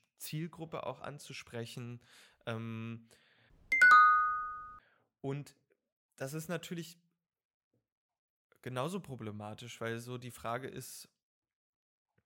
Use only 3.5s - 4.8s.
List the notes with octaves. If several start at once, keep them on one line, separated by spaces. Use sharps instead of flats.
C7
F#6
D#6